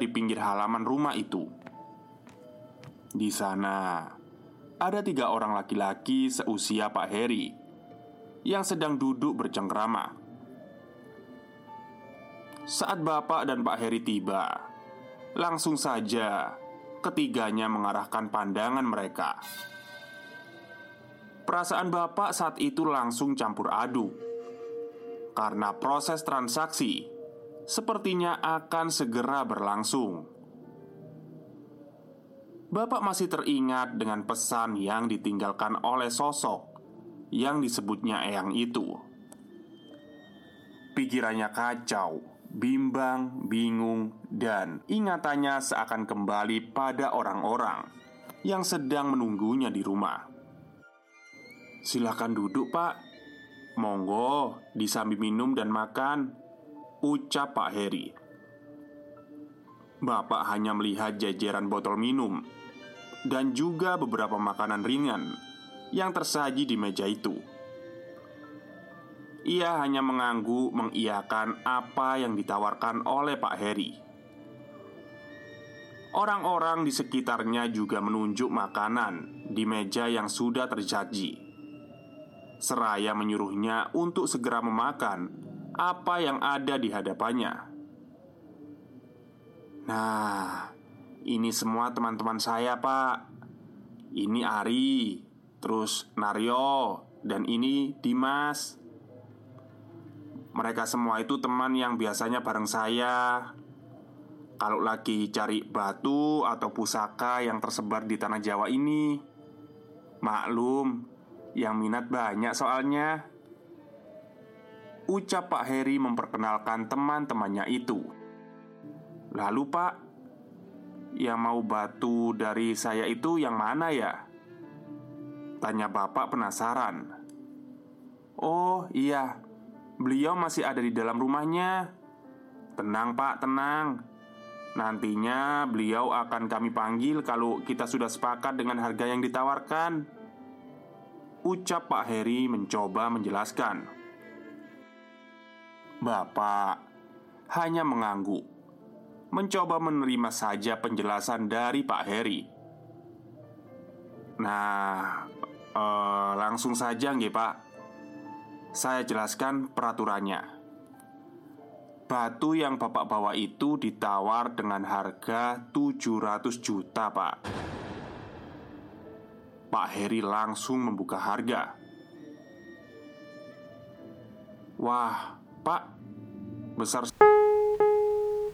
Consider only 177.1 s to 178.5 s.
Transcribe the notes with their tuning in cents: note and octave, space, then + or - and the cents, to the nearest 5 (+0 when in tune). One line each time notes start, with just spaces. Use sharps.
G#4 +20
G#4 +15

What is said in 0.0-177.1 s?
di pinggir halaman rumah itu. Di sana ada tiga orang laki-laki seusia Pak Heri yang sedang duduk bercengkrama. Saat Bapak dan Pak Heri tiba, langsung saja ketiganya mengarahkan pandangan mereka Perasaan bapak saat itu langsung campur aduk Karena proses transaksi Sepertinya akan segera berlangsung. Bapak masih teringat dengan pesan yang ditinggalkan oleh sosok Yang disebutnya Eyang itu. Pikirannya kacau, bimbang, bingung, dan ingatannya seakan kembali pada orang-orang yang sedang menunggunya di rumah. Silahkan duduk pak. Monggo disambi minum dan makan Ucap Pak Heri. Bapak hanya melihat jajaran botol minum Dan juga beberapa makanan ringan Yang tersaji di meja itu. Ia hanya mengangguk mengiyakan apa yang ditawarkan oleh Pak Heri. Orang-orang di sekitarnya juga menunjuk makanan di meja yang sudah tersaji. Seraya menyuruhnya untuk segera memakan apa yang ada di hadapannya. Nah, ini semua teman-teman saya, Pak. Ini Ari, terus Naryo, dan ini Dimas. Mereka semua itu teman yang biasanya bareng saya kalau lagi cari batu atau pusaka yang tersebar di tanah Jawa ini Maklum Yang minat banyak soalnya. Ucap Pak Heri memperkenalkan teman-temannya itu. Lalu pak Yang mau batu dari saya itu yang mana ya? Tanya bapak penasaran. Oh iya. Beliau masih ada di dalam rumahnya. Tenang pak, tenang. Nantinya beliau akan kami panggil kalau kita sudah sepakat dengan harga yang ditawarkan Ucap Pak Heri mencoba menjelaskan. Bapak hanya mengangguk Mencoba menerima saja penjelasan dari Pak Heri. Nah, eh, langsung saja nggih Pak. Saya jelaskan peraturannya. Batu yang bapak bawa itu ditawar dengan harga 700 juta pak Pak Heri langsung membuka harga. Wah, pak. Besar